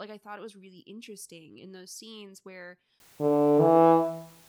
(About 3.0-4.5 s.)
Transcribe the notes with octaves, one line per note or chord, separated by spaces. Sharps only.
D3
E3